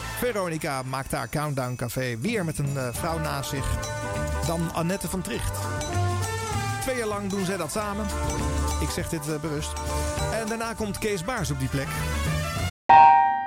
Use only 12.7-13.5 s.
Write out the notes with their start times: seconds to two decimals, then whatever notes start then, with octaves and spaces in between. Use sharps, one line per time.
12.89 G5 A#5